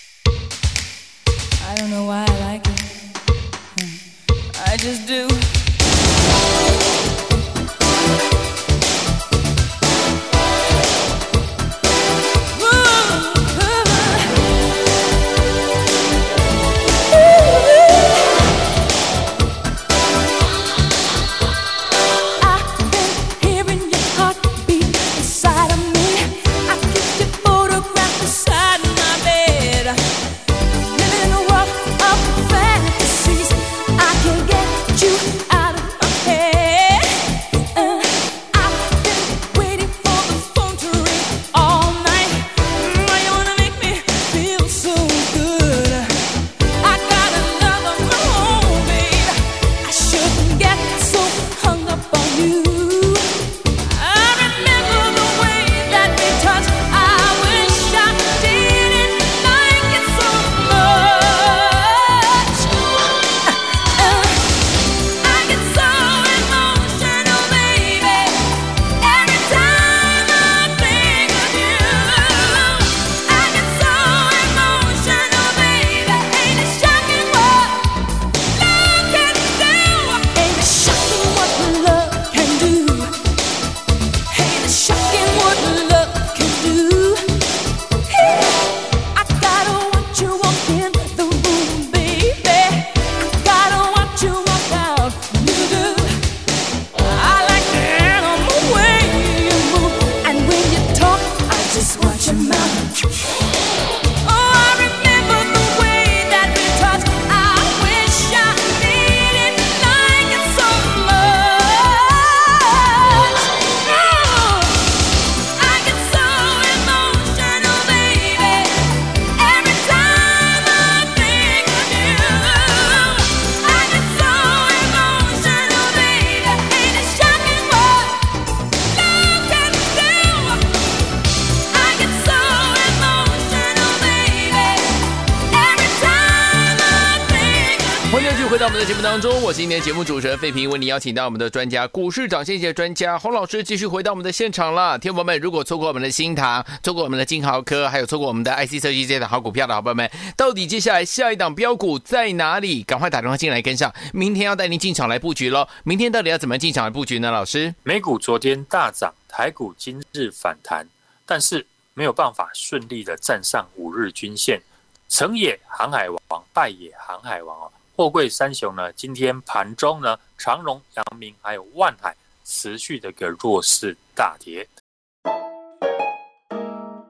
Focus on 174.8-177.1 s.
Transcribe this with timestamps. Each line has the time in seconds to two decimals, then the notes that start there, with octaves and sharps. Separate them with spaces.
175.25 E4 E5 A5
175.82 A#4 C#5 G5
175.99 G#5
176.51 G#3 A#3 E4 A#4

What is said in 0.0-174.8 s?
I don't know why I like it. I just do. 当中，我是今天节目主持人费平，为你邀请到我们的专家股市涨先机专家洪老师，继续回到我们的现场了。听众朋友们，如果错过我们的新唐，错过我们的金豪科，还有错过我们的 IC 设计这档好股票的好朋友们，到底接下来下一档标股在哪里？赶快打电话进来跟上，明天要带您进场来布局喽。明天到底要怎么进场来布局呢？老师，美股昨天大涨，台股今日反弹，但是没有办法顺利的站上五日均线，成也航海王，败也航海王哦。货柜三雄呢，今天盘中呢，长荣、阳明还有万海持续的一个弱势大跌，